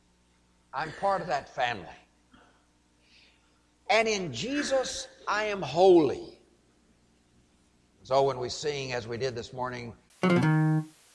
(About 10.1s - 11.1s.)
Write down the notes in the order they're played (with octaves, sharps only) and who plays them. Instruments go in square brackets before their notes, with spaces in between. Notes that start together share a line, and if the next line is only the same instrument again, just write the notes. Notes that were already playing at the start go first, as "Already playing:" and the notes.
[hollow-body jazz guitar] F#3
F3
B2
D#3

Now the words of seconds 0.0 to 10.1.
I'm part of that family. And in Jesus, I am holy. So when we sing, as we did this morning,